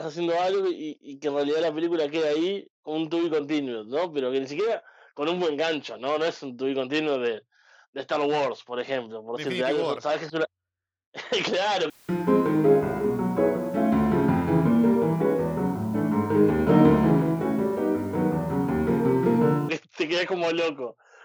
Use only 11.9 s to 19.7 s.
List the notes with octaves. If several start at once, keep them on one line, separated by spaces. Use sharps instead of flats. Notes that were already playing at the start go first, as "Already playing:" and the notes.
F3
G#3 C4
D#3
G#3 C#4 F4 G#4
C2
B2 G#3
F#3
B3 E4 G#4 C#5
F3
A3 C#4 F4
D2
C#3 F3 A3
F2
C#3 E3
A#2
G3 A#3
E3
G#3 C#4 F#4 B4
E2
C#3 F#3
A2
E3 A3 D4
G#2
D#3 G#3
D#2
D3 F#3 A#3 D#4
D2
C#3 E3
E3
A3 C#4 F#4
G3
B3 D#4 G4
G2
D#3 F#3 B3
E2
C#3 F#3
D#2
C#3 F3 A#3
C3
F3 A#3
D3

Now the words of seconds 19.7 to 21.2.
que te quedas como loco.